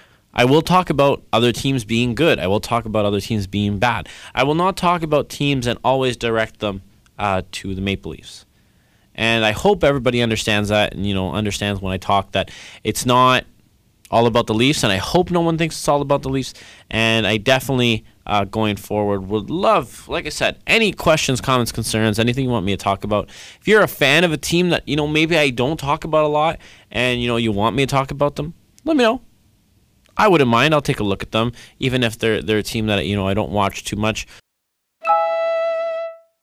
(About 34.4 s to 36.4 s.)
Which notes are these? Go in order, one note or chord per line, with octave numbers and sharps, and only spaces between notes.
E5 G#5 E6 E7